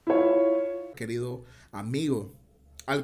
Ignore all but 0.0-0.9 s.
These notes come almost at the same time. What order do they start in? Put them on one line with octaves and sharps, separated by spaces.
E4 C#5 F4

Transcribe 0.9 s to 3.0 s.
querido amigo. Al